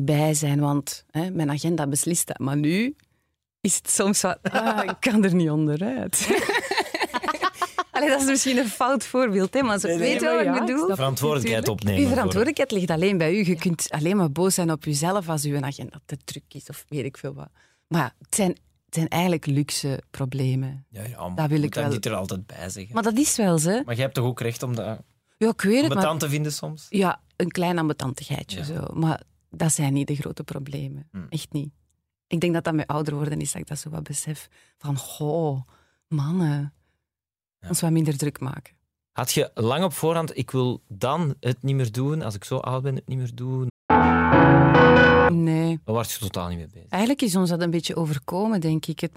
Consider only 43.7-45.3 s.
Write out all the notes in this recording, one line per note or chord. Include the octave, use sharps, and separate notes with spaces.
E2 A4
C#3 E3
E2 B4
B4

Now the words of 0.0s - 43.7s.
bij zijn, want hè, mijn agenda beslist dat. Maar nu is het soms wat, ah, ik kan er niet onderuit. Allee, dat is misschien een fout voorbeeld, hè, maar zo, weet je wat ja, ik bedoel? Verantwoordelijkheid opnemen. Uw voor- verantwoordelijkheid ligt alleen bij u. Je kunt alleen maar boos zijn op jezelf als uw agenda te druk is of weet ik veel wat. Maar ja, het zijn, het zijn eigenlijk luxe problemen. Ja, ja, maar Dat wil je ik wel. niet er altijd bij zeggen. Maar dat is wel zo. Maar je hebt toch ook recht om dat Ja, ik weet het, maar ambetant te vinden soms? Ja, een klein ambetantigheidje Ja. zo. Maar dat zijn niet de grote problemen. Hm. Echt niet. Ik denk dat dat met ouder worden is, dat ik dat zo wat besef. Van, goh, mannen, Ja. ons wat minder druk maken. Had je lang op voorhand, ik wil dan het niet meer doen, als ik zo oud ben, het niet meer doen?